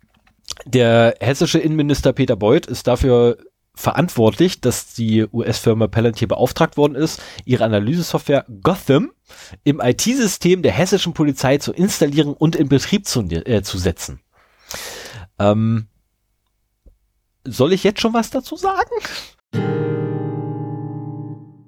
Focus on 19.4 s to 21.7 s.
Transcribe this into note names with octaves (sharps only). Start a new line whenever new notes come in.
A#2 D3 D#3 G3 G#4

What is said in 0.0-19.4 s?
der hessische Innenminister Peter Beuth ist dafür verantwortlich, dass die US-Firma Palantir beauftragt worden ist, ihre Analysesoftware Gotham im IT-System der hessischen Polizei zu installieren und in Betrieb zu, äh, zu setzen. Ähm, soll ich jetzt schon was dazu sagen?